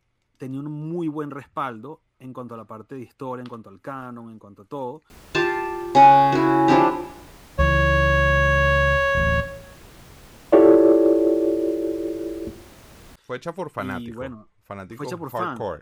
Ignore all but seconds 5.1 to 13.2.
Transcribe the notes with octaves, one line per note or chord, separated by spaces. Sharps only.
F4 G4 A5
C#3 F#5
E4 F#4
F3 D4 E4 G4
C#2 E3 C#5
D1 A1
E4 F4 G4 A4 C#5 D5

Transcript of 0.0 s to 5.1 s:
tenía un muy buen respaldo en cuanto a la parte de historia, en cuanto al canon, en cuanto a todo.